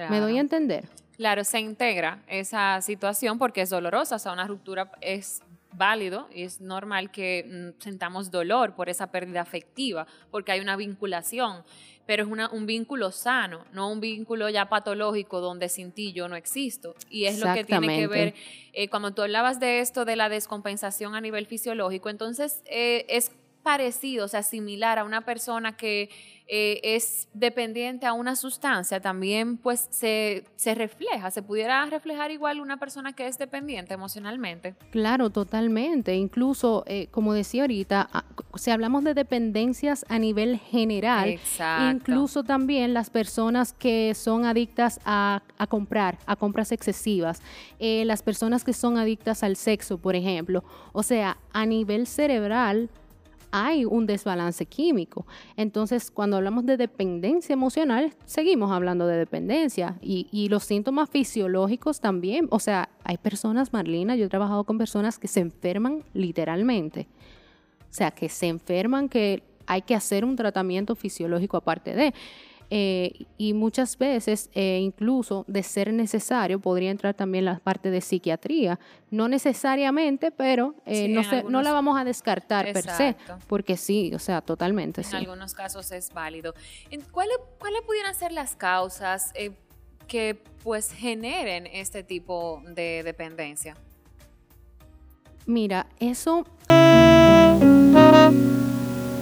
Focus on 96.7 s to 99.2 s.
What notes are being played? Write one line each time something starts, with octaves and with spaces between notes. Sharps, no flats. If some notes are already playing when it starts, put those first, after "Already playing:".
Already playing: C#3 E4
D#2
G3
C#4
B2 D#4
D#4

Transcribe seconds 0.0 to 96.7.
¿Me doy a entender? Claro, se integra esa situación porque es dolorosa, o sea, una ruptura es válido y es normal que mm, sentamos dolor por esa pérdida afectiva, porque hay una vinculación, pero es una- un vínculo sano, no un vínculo ya patológico donde sin ti yo no existo. Y es lo que tiene que ver, eh, cuando tú hablabas de esto, de la descompensación a nivel fisiológico, entonces eh, es parecido, o sea, similar a una persona que eh, es dependiente a una sustancia, también pues se, se refleja, se pudiera reflejar igual una persona que es dependiente emocionalmente. Claro, totalmente. Incluso, eh, como decía ahorita, a- si hablamos de dependencias a nivel general, Exacto. incluso también las personas que son adictas a, a comprar, a compras excesivas, eh, las personas que son adictas al sexo, por ejemplo. O sea, a nivel cerebral hay un desbalance químico. Entonces, cuando hablamos de dependencia emocional, seguimos hablando de dependencia y, y los síntomas fisiológicos también. O sea, hay personas, Marlina, yo he trabajado con personas que se enferman literalmente. O sea, que se enferman, que hay que hacer un tratamiento fisiológico aparte de. Eh, y muchas veces, eh, incluso de ser necesario, podría entrar también la parte de psiquiatría. No necesariamente, pero eh, Sí, no, la vamos a descartar per se, porque sí, o sea, totalmente En sí. algunos casos es válido. ¿Cuáles cuáles pudieran ser las causas que pues generen este tipo de dependencia? Mira, eso